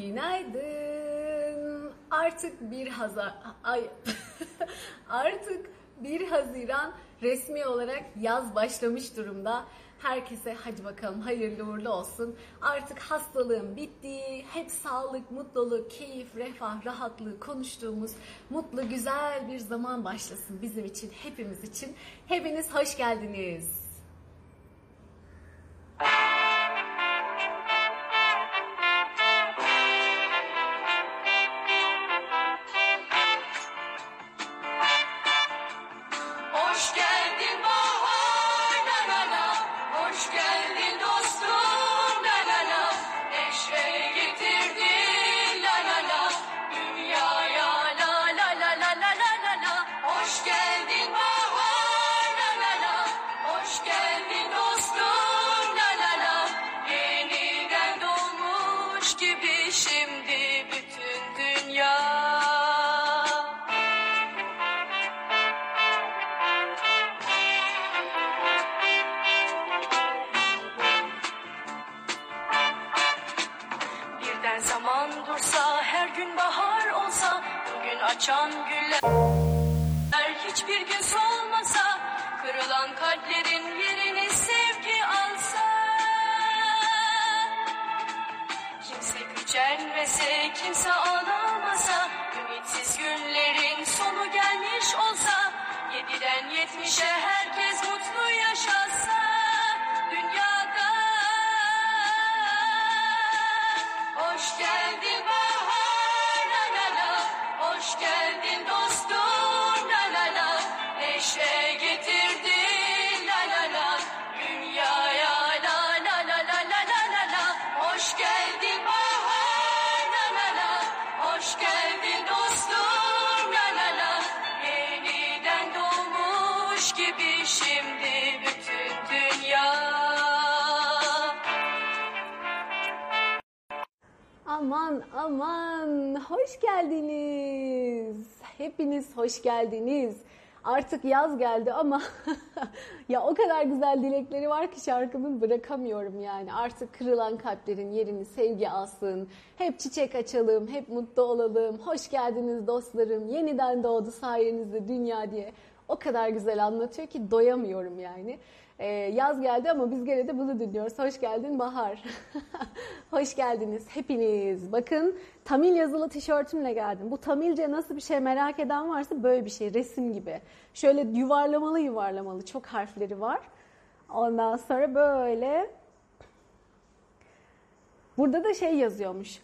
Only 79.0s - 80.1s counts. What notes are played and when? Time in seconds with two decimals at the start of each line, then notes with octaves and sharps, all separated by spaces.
79.03 D#2 A#4 D5 F5 A#5